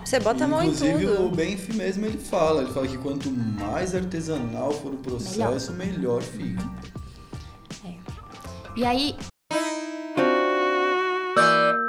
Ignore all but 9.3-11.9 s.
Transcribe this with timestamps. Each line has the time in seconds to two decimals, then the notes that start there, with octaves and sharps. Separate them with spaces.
9.51 D#4 E4
10.17 C4 D4 F4 F#4
11.36 E3 A#3 D5 E6 G6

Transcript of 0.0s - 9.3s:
Você bota a mão em Inclusive, tudo. o Benf mesmo ele fala. Ele fala que quanto mais artesanal for o processo, melhor, fica. E aí,